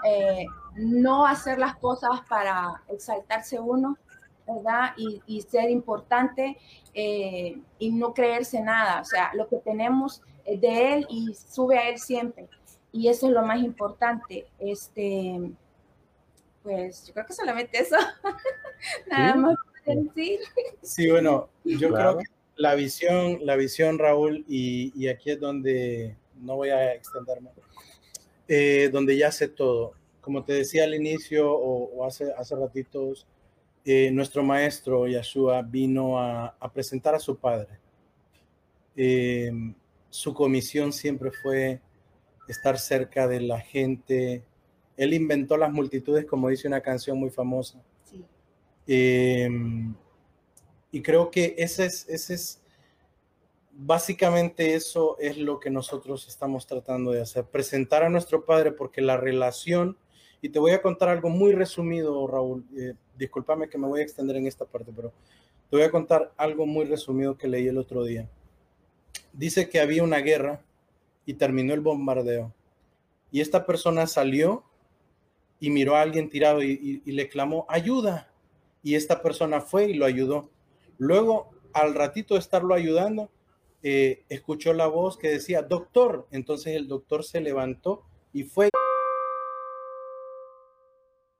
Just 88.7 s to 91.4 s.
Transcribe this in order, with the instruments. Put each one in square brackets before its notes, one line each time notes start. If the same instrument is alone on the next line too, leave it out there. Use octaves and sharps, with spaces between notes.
[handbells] C5 C6 D6 D#6